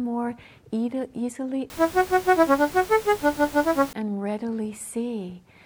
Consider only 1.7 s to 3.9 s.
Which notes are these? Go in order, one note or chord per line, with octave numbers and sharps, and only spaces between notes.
E4
F#4
F#4
F#4
E4
C#4
D4
F#4
A4
G#4
D4
D4
D4
E4
C#4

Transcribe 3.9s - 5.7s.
and readily see